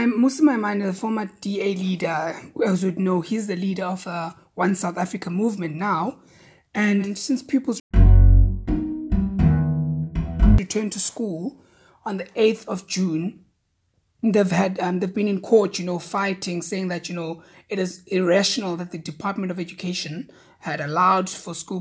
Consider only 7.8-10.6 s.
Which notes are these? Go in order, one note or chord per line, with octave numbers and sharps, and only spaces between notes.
F#1 F#2
B3 D#4
G3
E2 D#3
E2
G1 G#2